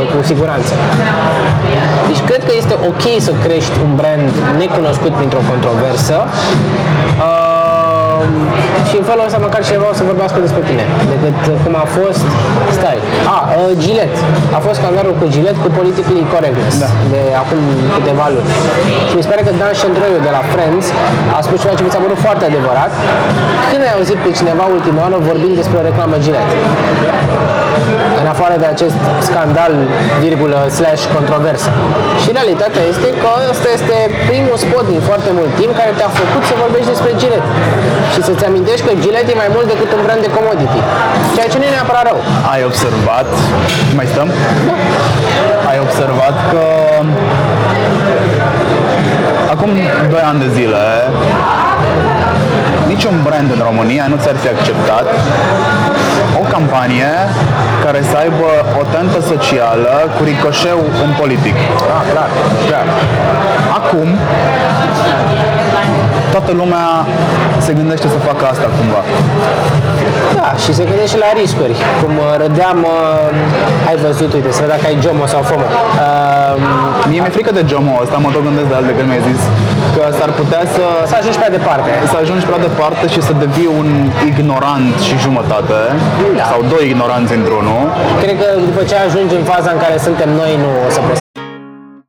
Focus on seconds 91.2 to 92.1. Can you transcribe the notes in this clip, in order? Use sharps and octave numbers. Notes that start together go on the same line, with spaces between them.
C#3 G#3 C#4 A#4